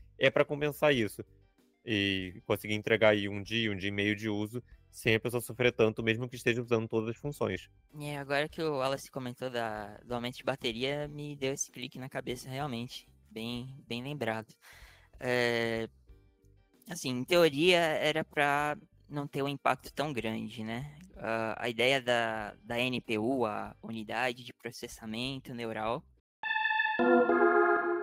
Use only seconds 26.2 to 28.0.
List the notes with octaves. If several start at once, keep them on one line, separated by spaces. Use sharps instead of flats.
A5
B3 F4
F4 G#4